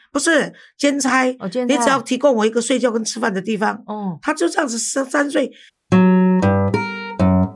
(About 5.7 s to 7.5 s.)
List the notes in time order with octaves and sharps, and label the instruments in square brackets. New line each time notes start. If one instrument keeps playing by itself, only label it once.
[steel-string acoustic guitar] F#3
G2
A#4
F#2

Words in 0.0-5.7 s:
不是兼差，哦你只要提供我一个睡觉跟吃饭的地方。哦，他就这样子三三岁，